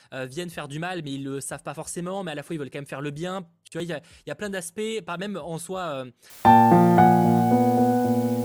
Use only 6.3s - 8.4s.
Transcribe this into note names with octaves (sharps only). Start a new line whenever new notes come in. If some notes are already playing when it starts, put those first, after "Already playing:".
A#2 G5 A5
F3
A#2 F#5 G#5
A#2
B3
B3
A#2